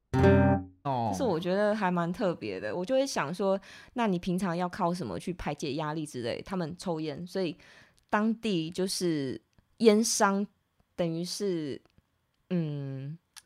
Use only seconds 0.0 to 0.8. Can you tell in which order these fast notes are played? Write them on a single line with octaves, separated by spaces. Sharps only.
C3 F#2 G3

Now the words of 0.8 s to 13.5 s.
哦。就是我觉得还蛮特别的，我就会想说，那你平常要靠什么去排解压力之类？他们抽烟，所以当地就是烟商，等于是，嗯，